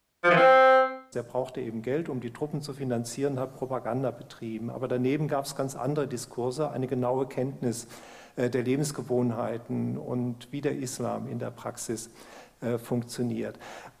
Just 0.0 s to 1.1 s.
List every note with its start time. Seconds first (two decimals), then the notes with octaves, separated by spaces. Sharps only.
0.24 F3
0.31 E3
0.37 C4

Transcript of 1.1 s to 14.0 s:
Der brauchte eben Geld, um die Truppen zu finanzieren, hat Propaganda betrieben. Aber daneben gab es ganz andere Diskurse, eine genaue Kenntnis äh, der Lebensgewohnheiten und wie der Islam in der Praxis funktioniert.